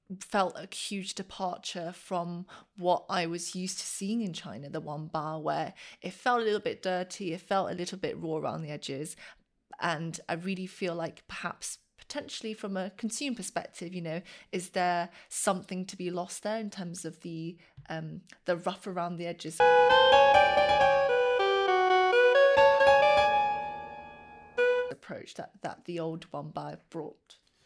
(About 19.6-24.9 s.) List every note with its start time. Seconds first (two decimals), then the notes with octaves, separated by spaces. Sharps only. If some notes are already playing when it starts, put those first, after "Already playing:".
Already playing: B4 G#5
19.89 C5 A5
20.12 C#5 G#5
20.34 D5 G5
20.57 D5 G5
20.69 G#5
20.79 C#5 G5
21.09 B4
21.39 G4
21.68 F#4
21.90 F#4
22.12 B4
22.35 C#5
22.57 C#5 A5
22.80 C#5
22.87 G#5
23.02 D5
23.17 G#5
24.58 B4